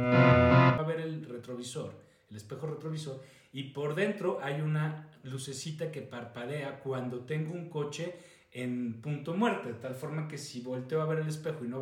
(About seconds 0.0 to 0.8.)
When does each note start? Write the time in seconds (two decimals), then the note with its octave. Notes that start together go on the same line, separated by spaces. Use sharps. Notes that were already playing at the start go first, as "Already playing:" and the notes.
Already playing: B2
0.12 C3 F3 B3
0.31 F2
0.50 C3 F3 B3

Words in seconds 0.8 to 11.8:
a ver el retrovisor, el espejo retrovisor y por dentro hay una lucecita que parpadea cuando tengo un coche en punto muerte, de tal forma que si volteo a ver el espejo y no